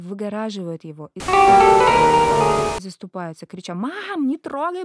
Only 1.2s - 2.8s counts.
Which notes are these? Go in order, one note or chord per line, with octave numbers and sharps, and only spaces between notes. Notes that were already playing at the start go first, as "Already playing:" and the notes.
F#4
G4
B2 G3 A#3
A4
B4
D#2 A#4
A#4
D3 F#3 A3
G#4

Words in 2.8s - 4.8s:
заступается, крича «Мам, не трогай